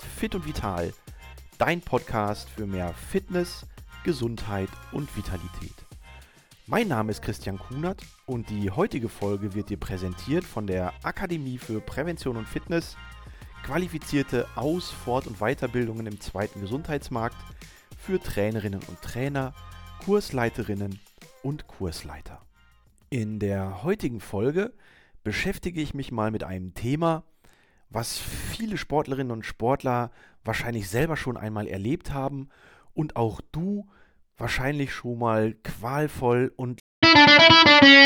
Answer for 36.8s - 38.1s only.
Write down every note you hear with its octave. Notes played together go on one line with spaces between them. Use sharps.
E4
D4
D4
E4
E4
D4
C#4